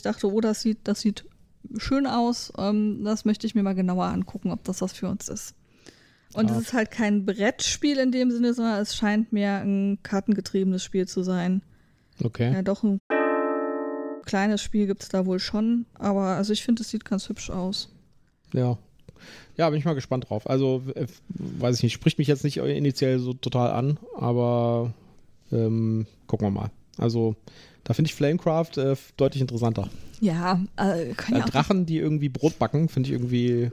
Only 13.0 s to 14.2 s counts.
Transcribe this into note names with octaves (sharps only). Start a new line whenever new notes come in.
C#4 D4 F4 A4 D5 D#5